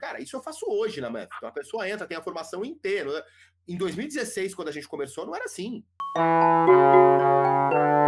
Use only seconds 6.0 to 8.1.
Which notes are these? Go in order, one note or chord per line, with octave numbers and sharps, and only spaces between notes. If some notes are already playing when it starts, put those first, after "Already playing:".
Already playing: C#6
E3 E5
A5
C#3 F#4
F#4
C#3 C#5
G5
D3 B4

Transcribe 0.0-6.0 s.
Cara, isso eu faço hoje na MEF. Então, a pessoa entra, tem a formação inteira. Em 2016, quando a gente começou, não era assim.